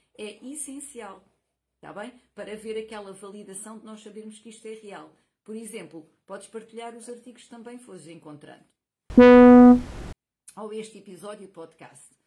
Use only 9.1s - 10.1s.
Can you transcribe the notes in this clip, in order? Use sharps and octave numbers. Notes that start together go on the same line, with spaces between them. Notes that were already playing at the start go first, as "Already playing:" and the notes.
B3